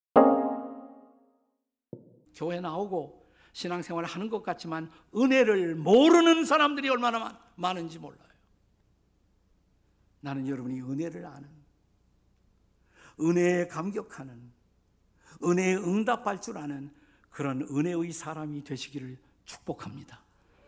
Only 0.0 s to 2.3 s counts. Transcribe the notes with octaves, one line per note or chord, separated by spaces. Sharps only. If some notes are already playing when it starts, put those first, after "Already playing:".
A#3 C4 C#4 G#4 D#5 F5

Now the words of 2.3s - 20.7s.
교회 나오고 신앙생활을 하는 것 같지만 은혜를 모르는 사람들이 얼마나 많은지 몰라요. 나는 여러분이 은혜를 아는, 은혜에 감격하는, 은혜에 응답할 줄 아는 그런 은혜의 사람이 되시기를 축복합니다.